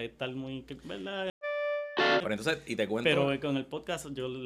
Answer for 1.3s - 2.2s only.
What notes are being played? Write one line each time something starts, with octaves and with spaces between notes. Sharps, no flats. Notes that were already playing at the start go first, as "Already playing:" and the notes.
D5
F#4 A4 D5 F5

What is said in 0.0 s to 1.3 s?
estar muy... ¿verdad?